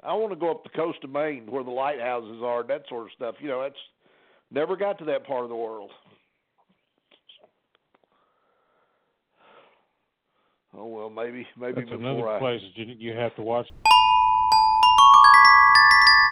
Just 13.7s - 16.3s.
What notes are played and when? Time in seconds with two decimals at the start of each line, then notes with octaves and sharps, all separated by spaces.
13.86 A5
13.91 B5
14.52 A5
14.83 B5
14.98 C#6
15.14 D6
15.24 G#6
15.34 B6
15.45 B6
15.75 A6
15.91 B6
16.02 B6
16.07 A6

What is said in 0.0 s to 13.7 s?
I want to go up the coast of Maine where the lighthouses are, that sort of stuff. You know, that's never got to that part of the world. Oh well, maybe maybe That's before another I place that you, you have to watch